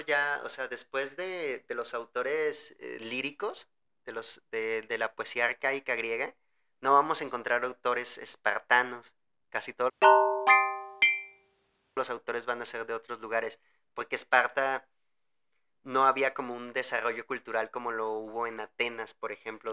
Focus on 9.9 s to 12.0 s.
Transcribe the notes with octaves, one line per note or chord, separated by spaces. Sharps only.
G4 D#5 A5 A#5 C6 F#6
G5 C6 D#6 A6 C7 D7
C7 D7 G7